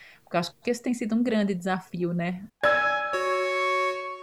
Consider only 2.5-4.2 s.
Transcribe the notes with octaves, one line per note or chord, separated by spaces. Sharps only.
D5 G#5 E6 G#6
F#4 C#5 C#6